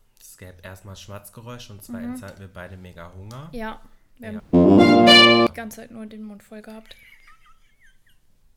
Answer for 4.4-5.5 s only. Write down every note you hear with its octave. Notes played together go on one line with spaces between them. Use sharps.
F2
G2
A#2 F5
D5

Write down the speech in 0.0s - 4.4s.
es gäbe erstmal Schmatzgeräusch und zweitens hatten wir beide mega Hunger. Mhm. Ja, wir haben Ja.